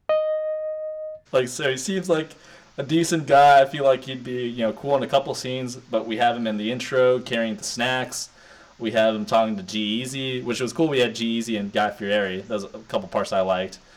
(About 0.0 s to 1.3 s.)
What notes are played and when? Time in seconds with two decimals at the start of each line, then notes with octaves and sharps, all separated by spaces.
0.09 D#5